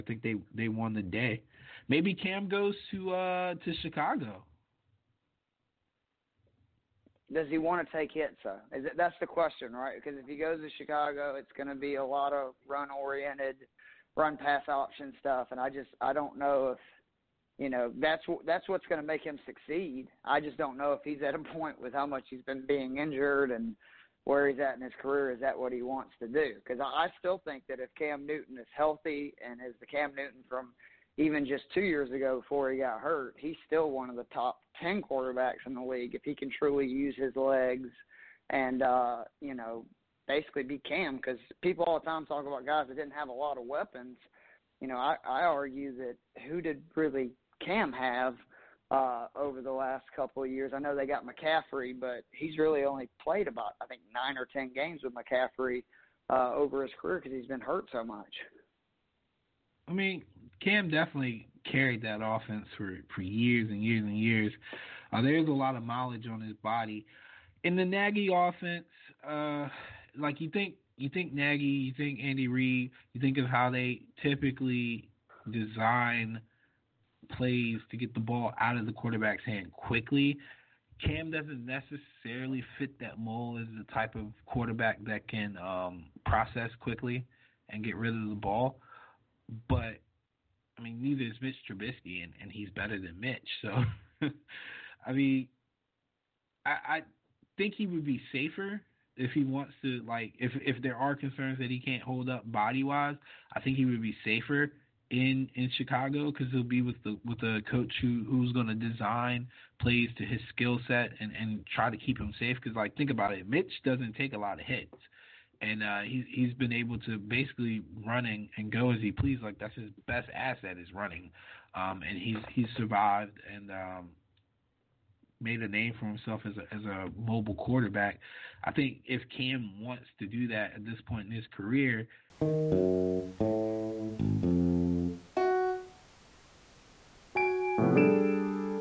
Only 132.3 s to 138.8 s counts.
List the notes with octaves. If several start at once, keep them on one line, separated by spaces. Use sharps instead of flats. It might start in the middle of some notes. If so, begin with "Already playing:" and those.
D#3
F#2
A2
G#1
F2
F#4
F#4 G#5 D7
A2 C3 F3 B3
G3 D4 G#4 A4 D7 E7